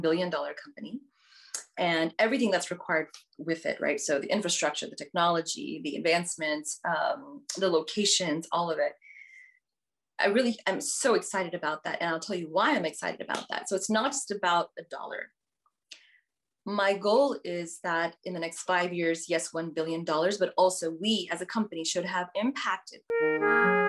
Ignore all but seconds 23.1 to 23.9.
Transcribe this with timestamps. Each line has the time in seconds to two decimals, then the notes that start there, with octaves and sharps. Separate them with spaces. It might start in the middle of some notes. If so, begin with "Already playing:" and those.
Already playing: A#4
23.22 D#3
23.41 A#3 G#4
23.61 F#3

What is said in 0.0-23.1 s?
billion company and everything that's required with it, right? So, the infrastructure, the technology, the advancements, um, the locations, all of it. I really am so excited about that. And I'll tell you why I'm excited about that. So it's not just about the dollar. My goal is that in the next five years, yes, $1 billion, but also we as a company should have impacted,